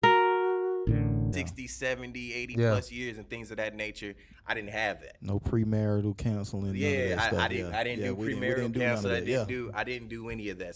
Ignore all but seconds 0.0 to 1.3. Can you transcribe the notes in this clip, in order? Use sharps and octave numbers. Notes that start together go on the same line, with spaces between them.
F#4 A#4
A1 A2 D3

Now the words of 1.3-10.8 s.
60, 70, 80 Yeah. plus years and things of that nature, I didn't have that. No premarital counseling. Yeah, I. I didn't. yeah. I didn't Yeah, do we didn't- didn't do none of counseling. I didn't Yeah. do. I didn't do any of that.